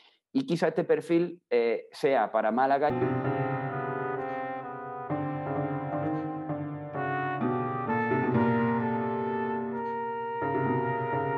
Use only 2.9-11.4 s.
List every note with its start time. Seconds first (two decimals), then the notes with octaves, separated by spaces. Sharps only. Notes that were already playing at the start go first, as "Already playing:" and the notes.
Already playing: B2 D3 F3 C4
3.01 C3
3.24 C#3 C4
3.71 B3
4.17 C4
4.63 B3
5.10 D3 C4
5.46 C#3
5.56 D3
5.93 D3
6.02 D#3
6.49 D3
6.94 C#3 F#4
7.41 B2 G4
7.87 A#2 A4
8.11 C3
8.23 B2
8.34 A#2 A#4
8.80 A4
9.73 A#4
10.42 C#3
10.54 C3
10.66 B2
11.13 C#3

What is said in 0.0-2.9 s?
Y quizá este perfil eh, sea para Málaga